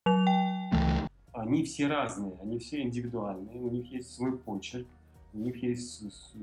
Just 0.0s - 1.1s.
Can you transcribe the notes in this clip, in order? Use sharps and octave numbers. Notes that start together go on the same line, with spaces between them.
F#3 F7
G5
C#2 E3 A3